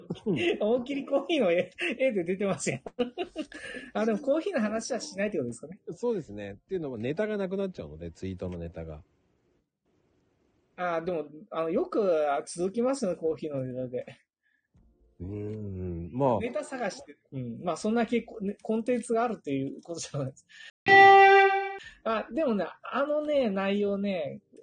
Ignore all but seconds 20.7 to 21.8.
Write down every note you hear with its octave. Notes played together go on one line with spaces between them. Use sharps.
G4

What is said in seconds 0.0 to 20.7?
うん大きりコーヒーの絵、絵で出てますやん。あ、でもコーヒーの話はしないってことですかね？そうですね。っていうのもネタがなくなっちゃうので、ツイートのネタが。あ、でも、あの、よく続きますよね、コーヒーのネタで。うーん。まあ、ネタ探して、うん。まあ、そんな結構、ね、コンテンツがあるっていうことじゃないです。